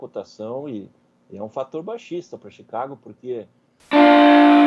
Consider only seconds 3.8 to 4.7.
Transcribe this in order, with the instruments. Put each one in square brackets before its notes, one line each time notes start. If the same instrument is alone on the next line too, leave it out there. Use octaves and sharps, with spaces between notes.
[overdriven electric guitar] D4 F4